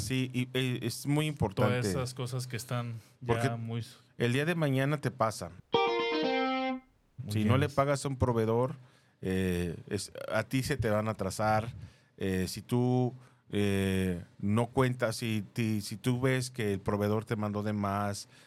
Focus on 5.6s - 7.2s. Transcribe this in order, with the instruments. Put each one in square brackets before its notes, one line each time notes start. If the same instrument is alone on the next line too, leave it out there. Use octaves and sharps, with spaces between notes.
[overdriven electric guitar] G4 [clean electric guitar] A#4
[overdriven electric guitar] F4
F4
D#4
C4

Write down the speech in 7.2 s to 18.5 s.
si no le pagas a un proveedor, eh, a ti se te van a atrasar. Eh, si tú no cuentas, si, si tú ves que el proveedor te mandó de más